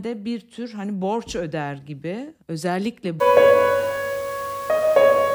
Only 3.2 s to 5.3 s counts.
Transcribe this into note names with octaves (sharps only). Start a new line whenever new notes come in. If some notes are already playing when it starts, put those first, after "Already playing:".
Already playing: B4 C#5
C#5
D#5
C#5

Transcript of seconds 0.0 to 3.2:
de bir tür hani borç öder gibi özellikle